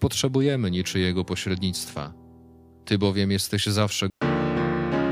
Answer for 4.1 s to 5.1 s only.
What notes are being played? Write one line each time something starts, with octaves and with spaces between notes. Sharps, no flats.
D#2 D3 F3
D#2 D3 F3
C#3 F3 G#3 C#4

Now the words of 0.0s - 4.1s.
potrzebujemy niczyjego pośrednictwa. Ty bowiem jesteś zawsze